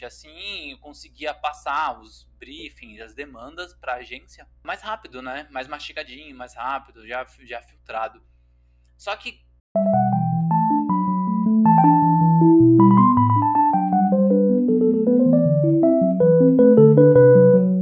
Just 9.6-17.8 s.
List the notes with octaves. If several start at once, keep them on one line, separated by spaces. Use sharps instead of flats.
G3 E5
E5
B2 F#5
E3 G5
E3
A3 A5
D4
F#3 B5
F#3
A3
A3
E3 A5
G5
D4 A5
E3
E3
E4
B2
G3 B5
B5
B3 C6
A2 B5
B5
D4
A5
D4 A5
F#3 G5
G3 F#5
G3 C5
D4 B4
B3
F#3 A4
A4
A3
A4
B3 B4
C5
E3
D5
D3
E4
C4 E5
F#3
E3 B4
C4
A3 B4
D3 A4
D4 B4
C3 B4
F#3
F#3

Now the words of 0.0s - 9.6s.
Assim, eu conseguia passar os briefings, as demandas para a agência mais rápido, né? Mais mastigadinho, mais rápido, já, já filtrado. Só que,